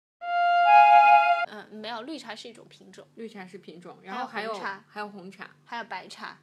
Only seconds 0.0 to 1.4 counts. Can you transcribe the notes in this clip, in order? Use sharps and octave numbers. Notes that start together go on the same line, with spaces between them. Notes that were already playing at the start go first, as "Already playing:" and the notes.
F5
G#5